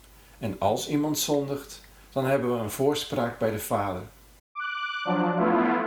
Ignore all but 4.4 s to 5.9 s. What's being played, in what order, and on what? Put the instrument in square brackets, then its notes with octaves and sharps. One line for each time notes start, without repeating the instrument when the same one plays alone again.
[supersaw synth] D6 F#6
F3 F#3 D4
A3 B3 E4 F4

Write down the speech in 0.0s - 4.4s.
En als iemand zondigt, dan hebben we een voorspraak bij de Vader.